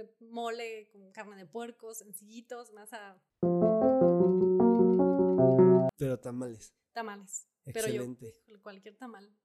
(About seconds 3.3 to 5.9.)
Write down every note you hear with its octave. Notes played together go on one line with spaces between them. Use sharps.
F3
A3
C4
F3
F#3
F#3
A#3
F#3
C#4
F#3
C3
F#3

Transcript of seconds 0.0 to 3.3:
mole con carne de puerco, sencillitos, más a...